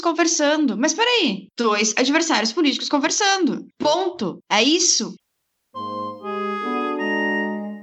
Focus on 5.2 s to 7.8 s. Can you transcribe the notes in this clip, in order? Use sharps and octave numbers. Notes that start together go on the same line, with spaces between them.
G#2 A#3 C5 C6
G#3 G4 G#4
B3 D4 F#4 A4
G#3 A#5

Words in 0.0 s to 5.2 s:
conversando. Mas peraí, dois adversários políticos conversando. Ponto. É isso.